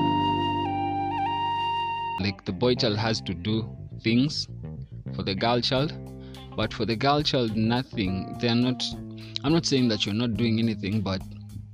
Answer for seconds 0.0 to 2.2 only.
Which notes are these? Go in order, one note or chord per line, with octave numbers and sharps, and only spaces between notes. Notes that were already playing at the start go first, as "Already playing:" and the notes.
Already playing: G1 G2 F3 A#5
G5
A#5
G5
A#5